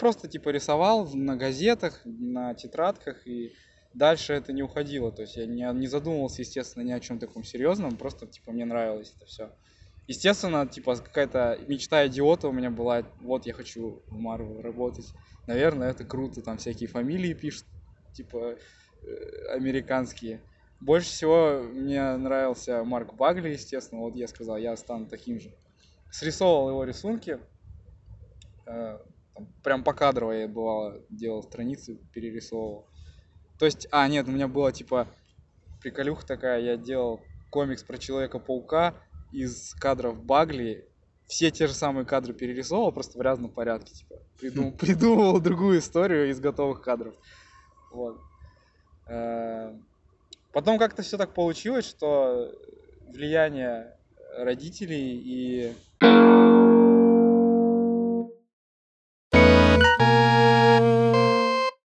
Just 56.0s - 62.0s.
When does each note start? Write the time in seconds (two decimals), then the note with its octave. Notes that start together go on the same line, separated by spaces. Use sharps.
56.02 F#2 A#3
59.33 E2 A3 B3 C#4 D#4 B4 C#7
59.81 A#5 F#6
60.00 B2 A#3 A#4 G#5
61.14 C5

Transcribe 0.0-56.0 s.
просто, типа, рисовал на газетах, на тетрадках, и дальше это не уходило. То есть я не, не задумывался, естественно, ни о чем таком серьезном, просто, типа, мне нравилось это все. Естественно, типа, какая-то мечта идиота у меня была, вот я хочу в Marvel работать. Наверное, это круто, там всякие фамилии пишут, типа, э, американские. Больше всего мне нравился Марк Багли, естественно, вот я сказал, я стану таким же. Срисовывал его рисунки, э, там прям покадрово я бывало делал страницы, перерисовывал. То есть, а, нет, у меня была типа приколюха такая, я делал комикс про Человека-паука из кадров Багли, все те же самые кадры перерисовывал, просто в разном порядке, типа, придум- придумывал другую историю из готовых кадров. Вот. Потом как-то все так получилось, что влияние родителей и